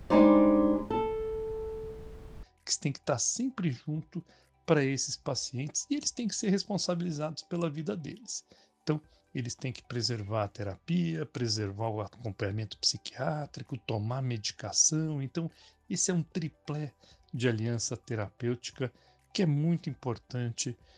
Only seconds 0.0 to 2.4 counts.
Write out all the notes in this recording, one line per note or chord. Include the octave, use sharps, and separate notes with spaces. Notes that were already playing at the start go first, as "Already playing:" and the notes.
G3 G#3 D4 D#4 C5 D5
A4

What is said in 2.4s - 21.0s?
que tem que estar sempre junto para esses pacientes e eles têm que ser responsabilizados pela vida deles. Então, eles têm que preservar a terapia, preservar o acompanhamento psiquiátrico, tomar medicação. Então, esse é um triplé de aliança terapêutica que é muito importante